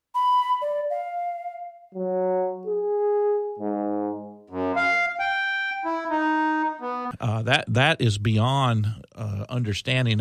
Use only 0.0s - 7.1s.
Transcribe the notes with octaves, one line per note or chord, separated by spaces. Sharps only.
B5
D5
F5
F#3
G#4
G#2
F#2
F5
G5
E4
D#4
B3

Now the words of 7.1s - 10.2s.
Uh, that that is beyond uh, understanding.